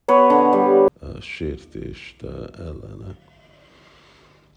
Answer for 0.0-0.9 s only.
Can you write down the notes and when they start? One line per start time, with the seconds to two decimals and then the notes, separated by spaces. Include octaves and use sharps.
0.08 B3 B4 C#5
0.30 D3
0.53 G3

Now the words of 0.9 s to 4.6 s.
sértést ellene